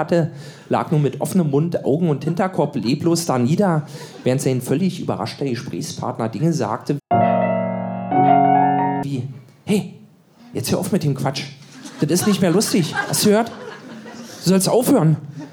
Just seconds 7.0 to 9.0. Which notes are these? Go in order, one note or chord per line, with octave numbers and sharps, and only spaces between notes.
A#2 F#3 F5
E5
D#5
E5
C#3 F#3 F#5
F5
F#5
G#5
A5
A#5